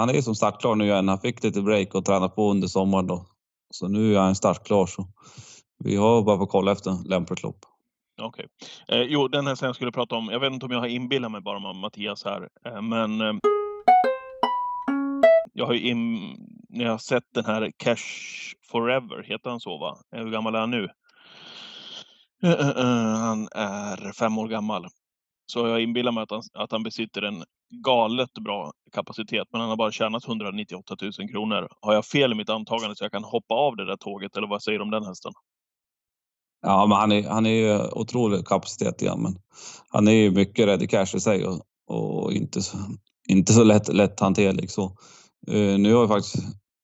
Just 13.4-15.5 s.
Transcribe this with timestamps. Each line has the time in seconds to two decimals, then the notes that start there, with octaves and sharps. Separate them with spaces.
13.44 G#4
13.88 F#5
14.04 C5
14.43 B5
14.88 C#4
15.23 E5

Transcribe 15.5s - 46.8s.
jag har ju in, när jag har sett den här Cash Forever, heter han så va? Eh, Hur gammal är han nu? Eh, eh, eh, han är fem år gammal. Så jag inbillar mig att han, att han besitter en galet bra kapacitet, men han har bara tjänat 198 000 kronor. Har jag fel i mitt antagande så jag kan hoppa av det där tåget, eller vad säger du om den hästen? Ja, men han är, han är ju otrolig kapacitet igen, men han är ju mycket ready cash i sig och, och inte, så, inte så lätt, lätt hanterlig. Så, uh, nu har vi faktiskt